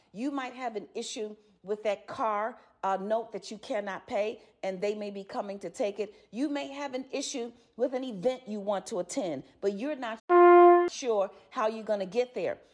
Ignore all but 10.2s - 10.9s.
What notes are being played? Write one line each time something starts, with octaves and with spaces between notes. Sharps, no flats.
F4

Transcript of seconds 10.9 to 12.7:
sure how you're going to get there.